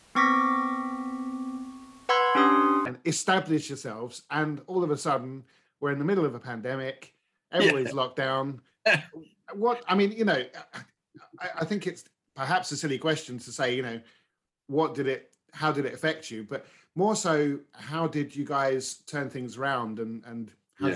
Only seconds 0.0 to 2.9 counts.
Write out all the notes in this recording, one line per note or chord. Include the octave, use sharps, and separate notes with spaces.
B3 C4 C#6 D6 A#6 B6
B4 F#5 B5 C6 E6 G#6
C#4 D4 G4 C6 D#6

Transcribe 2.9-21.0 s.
and establish yourselves. And all of a sudden, we're in the middle of a pandemic. Everybody's yeah. locked down. what I mean, you know, I, I, think it's perhaps a silly question to say, you know, what did it, how did it affect you? But more so, how did you guys turn things around and and how yeah.